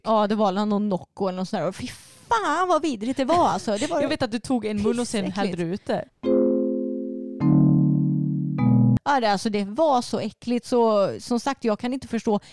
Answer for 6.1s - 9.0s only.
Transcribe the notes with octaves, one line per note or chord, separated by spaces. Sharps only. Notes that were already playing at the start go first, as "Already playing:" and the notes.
A3 C4 F4 G#4 C5
D3 F#3 A3 C4 D#4
B2 G#3 B3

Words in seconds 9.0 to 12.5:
Ja, det, alltså, det var så äckligt så som sagt jag kan inte förstå.